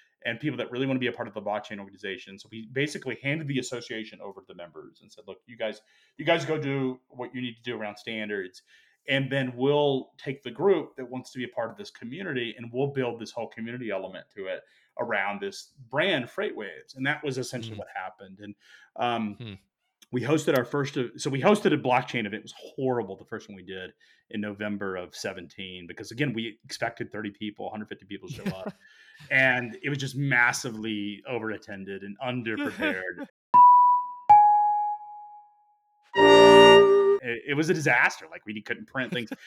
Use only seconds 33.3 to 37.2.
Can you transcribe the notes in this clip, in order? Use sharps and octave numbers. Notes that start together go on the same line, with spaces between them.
B5
G#5
A#1 D4 G4 A#5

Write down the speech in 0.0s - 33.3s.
and people that really want to be a part of the blockchain organization. So we basically handed the association over to the members and said, "Look, you guys, you guys go do what you need to do around standards." and then we'll take the group that wants to be a part of this community and we'll build this whole community element to it around this brand FreightWaves and that was essentially mm-hmm. what happened and um, hmm we hosted our first uh, so we hosted a blockchain event. It was horrible the first one we did in november of 17 because again we expected 30 people 150 people show up. And it was just massively overattended and underprepared.